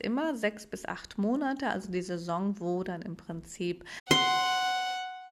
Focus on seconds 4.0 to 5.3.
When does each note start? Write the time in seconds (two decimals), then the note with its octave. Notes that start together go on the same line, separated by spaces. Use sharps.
4.11 F#5 C6